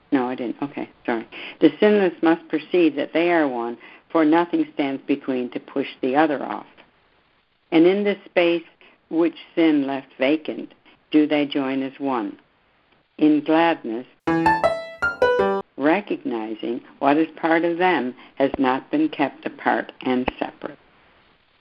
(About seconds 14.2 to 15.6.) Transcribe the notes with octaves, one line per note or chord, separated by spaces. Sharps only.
E3
A5
E5
F6
B4
G3